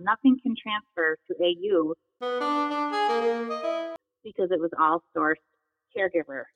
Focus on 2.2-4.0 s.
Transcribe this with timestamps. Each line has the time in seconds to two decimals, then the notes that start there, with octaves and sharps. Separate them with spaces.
2.22 B3
2.40 D4
2.70 D4
2.92 G#4
3.09 A#3
3.21 A#3
3.50 D#5
3.63 E4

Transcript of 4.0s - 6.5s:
because it was all sourced caregiver.